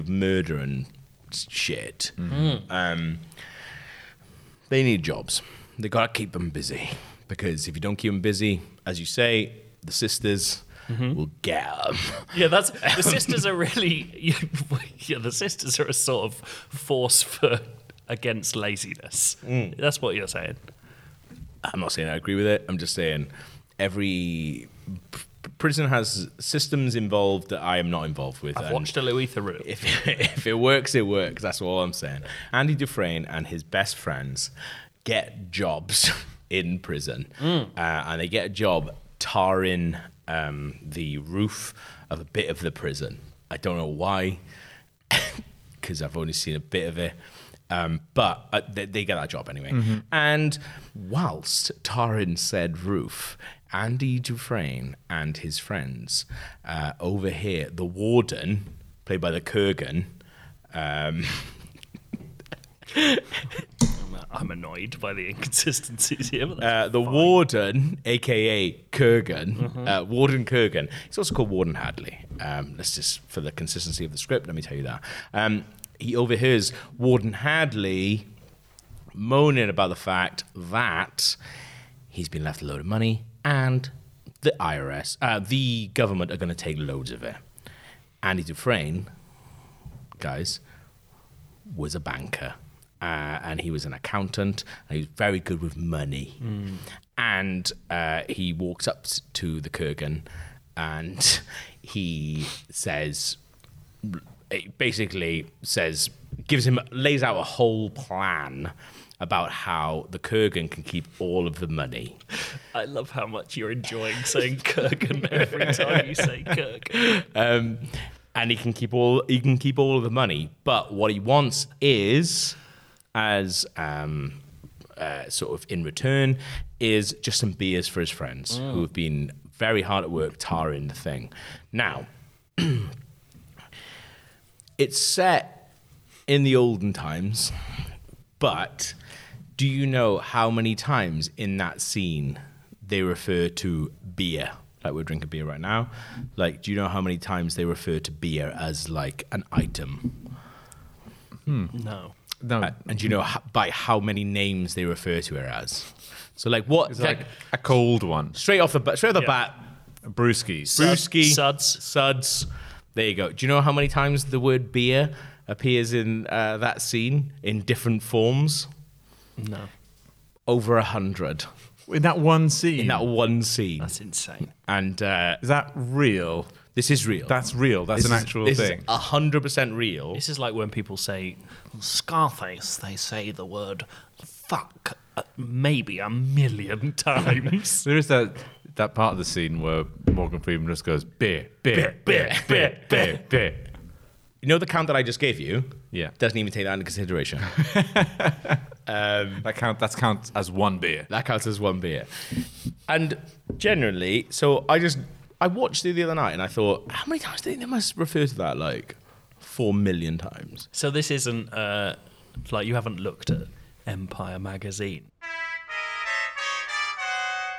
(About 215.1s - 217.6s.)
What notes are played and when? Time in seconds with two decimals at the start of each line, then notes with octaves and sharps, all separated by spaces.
215.23 E4
215.68 E4 G#4 A#4 D#5
216.05 D#4 C5 C#5 D#5 E5 A5
216.36 D#4 G4 C5 C#5
216.68 G3 A#3 G#4 D5
216.99 C5 C#5 D#5 F#5